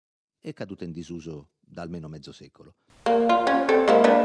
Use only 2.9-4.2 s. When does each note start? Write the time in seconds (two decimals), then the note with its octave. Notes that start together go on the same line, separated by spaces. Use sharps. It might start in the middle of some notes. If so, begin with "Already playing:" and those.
3.06 A#3
3.29 F4
3.47 C#4
3.69 C4 A4
3.88 G#3 A#3 E4
4.04 A#3 D4 B4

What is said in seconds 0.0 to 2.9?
è caduta in disuso da almeno mezzo secolo.